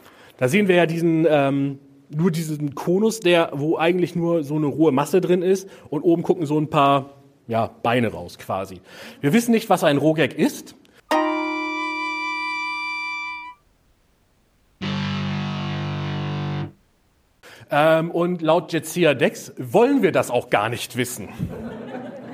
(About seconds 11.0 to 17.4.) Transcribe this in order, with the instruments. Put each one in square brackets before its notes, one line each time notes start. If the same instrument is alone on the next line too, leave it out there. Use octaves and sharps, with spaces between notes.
[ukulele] D#4 F4 G5 [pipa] D#5 A#5 [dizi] B5 [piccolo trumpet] D6
[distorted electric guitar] G2 D3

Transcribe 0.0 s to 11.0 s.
Da sehen wir ja diesen, ähm, nur diesen Konus, der, wo eigentlich nur so eine rohe Masse drin ist und oben gucken so ein paar ja, Beine raus quasi. Wir wissen nicht, was ein Rogek ist.